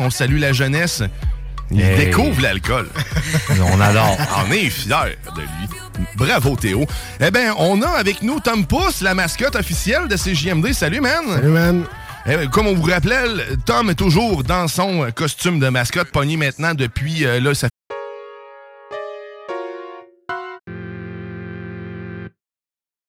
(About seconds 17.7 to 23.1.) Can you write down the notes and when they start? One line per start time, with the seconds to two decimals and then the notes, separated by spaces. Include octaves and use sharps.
17.90 G#4 A#4 C#5
18.91 G#4 D5 D#5
19.49 F4 F#4 A#4 C#5
20.29 F#4 F5 B5 C6 E6 F#6
20.67 F2 A2 F3 G4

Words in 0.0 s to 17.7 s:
On salue la jeunesse. Il Hey. découvre l'alcool. On adore. On est fiers de lui. Bravo, Théo. Eh bien, on a avec nous Tom Pousse, la mascotte officielle de CJMD. Salut, man. Salut, man. Eh ben, comme on vous rappelait, Tom est toujours dans son euh, costume de mascotte, pogné maintenant depuis, euh, là, ça